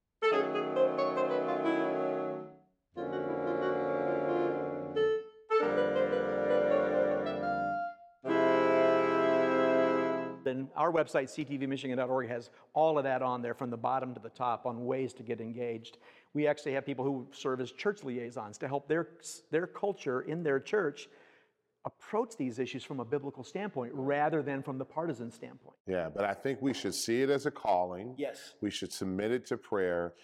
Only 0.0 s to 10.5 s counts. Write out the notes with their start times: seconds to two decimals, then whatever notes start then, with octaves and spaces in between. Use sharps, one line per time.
0.23 A4
0.30 D#3 F#3 A3 C#4 G#4
0.53 G#4
0.75 C5
0.97 C#5
1.13 C5
1.30 B4
1.46 F4
1.63 E4
2.95 F2 D3 F#3 A#3 C#4 F4
3.11 F#4
3.28 E4
3.45 F4
3.61 F#4
4.06 F4
4.27 F4
4.94 A4
5.50 A4
5.60 F2 D3 G3 A#3 D4 A#4
5.76 B4
5.93 C5
6.10 B4
6.26 A#4
6.49 B4
6.71 C#5
6.93 C5
7.09 C#5
7.26 E5
7.42 F5
8.25 C3 F3 G#3 C4 E4